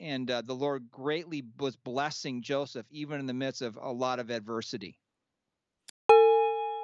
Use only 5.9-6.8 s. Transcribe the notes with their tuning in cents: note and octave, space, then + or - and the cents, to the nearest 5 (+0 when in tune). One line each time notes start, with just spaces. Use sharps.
A4 +35 G#5 +0